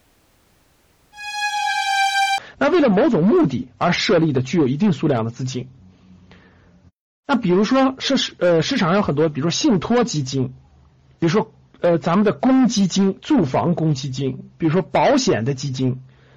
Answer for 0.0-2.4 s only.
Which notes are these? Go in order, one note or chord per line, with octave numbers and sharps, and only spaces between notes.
G#5
G5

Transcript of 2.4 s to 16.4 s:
那为了某种目的而设立的，具有一定数量的资金。那比如说，市呃市场上有很多，比如说信托基金，比如说呃咱们的公积金、住房公积金，比如说保险的基金，